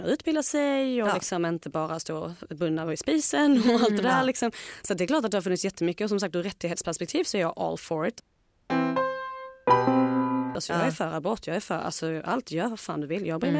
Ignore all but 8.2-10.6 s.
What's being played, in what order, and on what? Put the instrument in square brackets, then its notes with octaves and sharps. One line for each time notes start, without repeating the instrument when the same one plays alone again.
[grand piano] E3 C4
C5
[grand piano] B2 G4 B5 [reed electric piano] B4
[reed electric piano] C4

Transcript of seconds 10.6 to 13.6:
Alltså, jag Ja. är för abort, jag är för alltså, allt, gör vad fan du vill, jag bryr mig Mm.